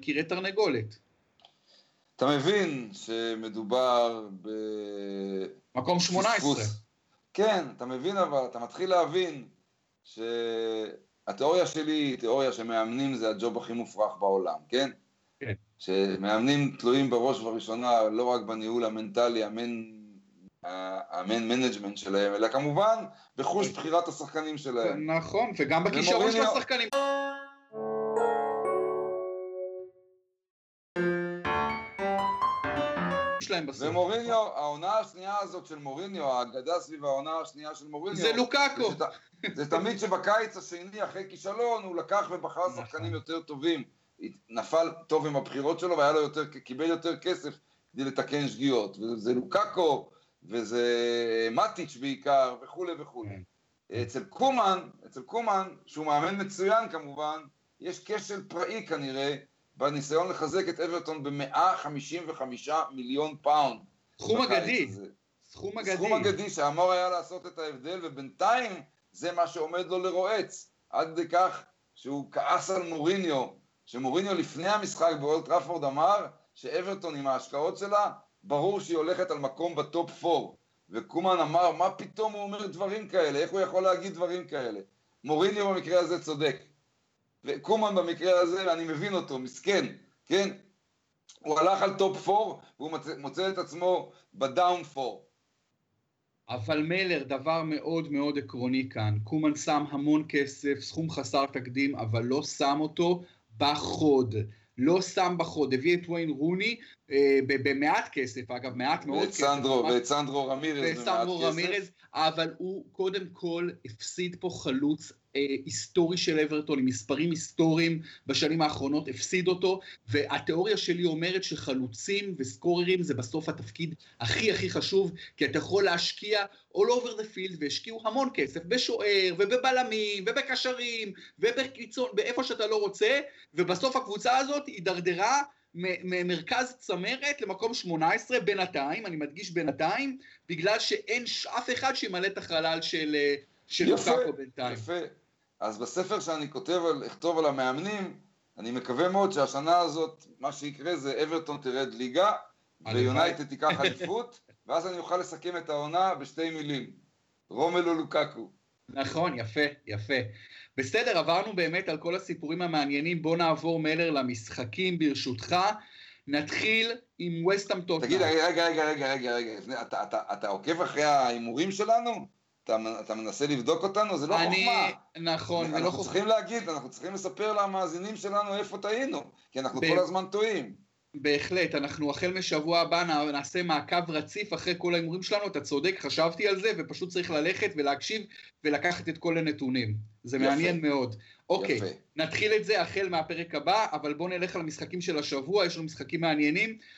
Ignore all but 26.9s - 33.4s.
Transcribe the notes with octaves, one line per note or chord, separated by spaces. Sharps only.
C#4
A2 D3 A3
A#4 E5 F5 G#5
F#4 C#5
F3
D2
C#7
G3
B5
C6
C2
D4
F2
C#5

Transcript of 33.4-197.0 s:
שלהם בסוף. ומוריניו, העונה השנייה הזאת של מוריניו, האגדה סביב העונה השנייה של מוריניו, זה לוקאקו. זה תמיד שבקיץ השני, אחרי כישלון, הוא לקח ובחר נכון. שחקנים יותר טובים. נפל טוב עם הבחירות שלו והיה לו יותר, קיבל יותר כסף כדי לתקן שגיאות. וזה לוקאקו, וזה מטיץ' בעיקר, וכולי וכולי. כן. אצל קומן, אצל קומן, שהוא מאמן מצוין כמובן, יש כשל פראי כנראה בניסיון לחזק את אברטון ב-155 מיליון פאונד. סכום אגדי. סכום אגדי. סכום אגדי שאמור היה לעשות את ההבדל, ובינתיים זה מה שעומד לו לרועץ. עד כדי כך שהוא כעס על מוריניו, שמוריניו לפני המשחק באולד טראפורד אמר שאברטון עם ההשקעות שלה, ברור שהיא הולכת על מקום ב top 4. וקומן אמר, מה פתאום הוא אומר דברים כאלה, איך הוא יכול להגיד דברים כאלה? מוריניו במקרה הזה צודק. וקומן במקרה הזה, אני מבין אותו, מסכן, כן? הוא הלך על top 4, והוא מוצא, מוצא את עצמו ב down 4. אבל מלר, דבר מאוד מאוד עקרוני כאן, קומן שם המון כסף, סכום חסר תקדים, אבל לא שם אותו בחוד. לא שם בחוד, הביא את וויין רוני אה, במעט כסף, אגב, מעט מאוד כסף. ואת סנדרו רמירז במעט כסף. אבל הוא קודם כל הפסיד פה חלוץ היסטורי של אברטון, עם מספרים היסטוריים בשנים האחרונות, הפסיד אותו, והתיאוריה שלי אומרת שחלוצים וסקוררים זה בסוף התפקיד הכי הכי חשוב, כי אתה יכול להשקיע all over the field, והשקיעו המון כסף בשוער, ובבלמים, ובקשרים, ובקיצון, באיפה שאתה לא רוצה, ובסוף הקבוצה הזאת הידרדרה ממרכז צמרת למקום 18 בינתיים, אני מדגיש בינתיים, בגלל שאין אף אחד שימלא את החלל של, אה, של לוקאקו בינתיים. יפה, אז בספר שאני כותב, על, אכתוב על המאמנים, אני מקווה מאוד שהשנה הזאת, מה שיקרה זה אברטון תרד ליגה, ויונייטד תיקח אליפות, ואז אני אוכל לסכם את העונה בשתי מילים. רומלו לוקקו. נכון, יפה, יפה. בסדר, עברנו באמת על כל הסיפורים המעניינים, בוא נעבור מלר למשחקים ברשותך. נתחיל עם וסטאם טוטנאם. תגיד, רגע, רגע, רגע, רגע, רגע, אתה, אתה, אתה עוקב אחרי ההימורים שלנו? אתה, אתה מנסה לבדוק אותנו? זה לא אני, חוכמה. נכון, זה לא חוכמה. אנחנו צריכים להגיד, אנחנו צריכים לספר למאזינים שלנו איפה טעינו, כי אנחנו ב... כל הזמן טועים. בהחלט, אנחנו החל משבוע הבא נעשה מעקב רציף אחרי כל ההימורים שלנו, אתה צודק, חשבתי על זה, ופשוט צריך ללכת ולהקשיב ולקחת את כל הנתונים. זה יפה. מעניין מאוד. אוקיי, יפה. נתחיל את זה החל מהפרק הבא, אבל בואו נלך על המשחקים של השבוע, יש לנו משחקים מעניינים.